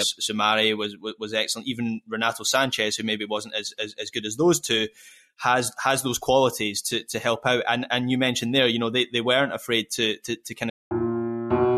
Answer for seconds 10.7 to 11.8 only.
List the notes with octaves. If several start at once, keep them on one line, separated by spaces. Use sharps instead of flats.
A#2
B2